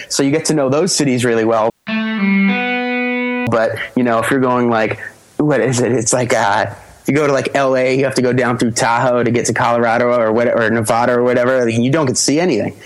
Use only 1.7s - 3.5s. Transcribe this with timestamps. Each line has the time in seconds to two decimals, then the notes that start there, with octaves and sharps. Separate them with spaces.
1.88 A3
2.18 G3
2.48 B3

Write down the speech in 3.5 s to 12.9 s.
But you know, if you're going like, what is it? It's like. Uh, you go to like LA, you have to go down through Tahoe to get to Colorado or whatever, or Nevada or whatever. You don't get to see anything.